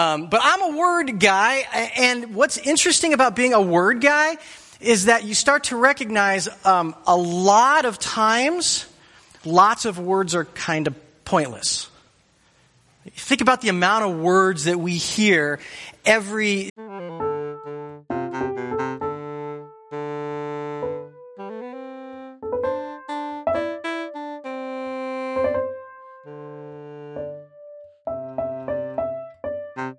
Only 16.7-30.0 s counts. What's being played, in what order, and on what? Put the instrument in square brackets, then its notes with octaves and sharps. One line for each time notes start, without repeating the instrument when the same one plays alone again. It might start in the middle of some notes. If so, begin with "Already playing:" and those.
[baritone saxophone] A3
G3
F3
E3
[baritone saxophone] D3 [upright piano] A4
[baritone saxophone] D3
[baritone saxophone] C3 [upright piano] F4
[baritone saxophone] C3
[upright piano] G4
[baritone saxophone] B2
[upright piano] A4
[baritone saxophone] C3
[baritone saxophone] D3 [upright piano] A4
[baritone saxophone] D3
[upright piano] B4
[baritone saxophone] G3
A3
B3
C4
[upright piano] A4
B4
[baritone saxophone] D4 [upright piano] C5
[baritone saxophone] D4
[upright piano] E5
[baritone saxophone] E4 [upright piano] D5
[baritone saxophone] E4
D4
C4
[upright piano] C5
D5
C5
[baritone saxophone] D3
[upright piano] D5
[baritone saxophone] C3 [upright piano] E5
[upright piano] E5
D5
E5
D5
[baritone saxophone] C3